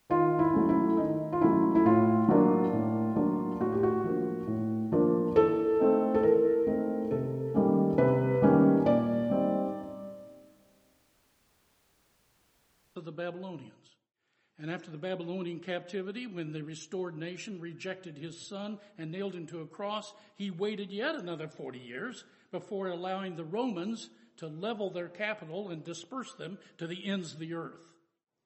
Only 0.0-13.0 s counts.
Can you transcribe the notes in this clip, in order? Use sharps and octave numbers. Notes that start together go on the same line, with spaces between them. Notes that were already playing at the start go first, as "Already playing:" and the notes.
D#3 F4
E4
F#3 A3 C#4
E4
D#3 D#4
F4
F#3 A3 C#4 E4
E4
A2 F4
F#3 A#3 D4
A2
F#3 A#3 D4
A2 F#4
G4
F#4
F3 A#3 D4
A2
F3 A#3 D4
E3 A4
A3 C4 D#4
A4
E3 A#4
A3 C4 D#4
C3 A4
D#3 G3 A#3 C#4
C3 B4
D#3 G3 A#3 C#4
A#2 D5
G3 C4 D#4